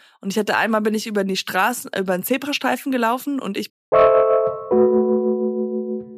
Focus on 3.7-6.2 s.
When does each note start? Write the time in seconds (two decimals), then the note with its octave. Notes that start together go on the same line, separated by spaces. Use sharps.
3.92 A4 C5 D#5 E5 C#6 E6
4.71 A3 F#4 B4